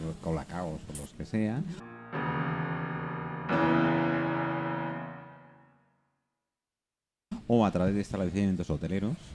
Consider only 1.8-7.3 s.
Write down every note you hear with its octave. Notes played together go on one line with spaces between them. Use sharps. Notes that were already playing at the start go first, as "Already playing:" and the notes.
Already playing: A#1 A#2
E1 D#2 C#3
F#1 E2 C#3 E3